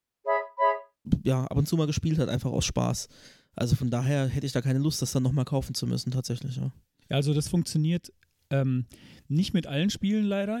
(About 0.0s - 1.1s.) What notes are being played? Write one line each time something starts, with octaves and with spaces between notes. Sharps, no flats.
G#4 C#5 E5 B5
G#4 C#5 E5 B5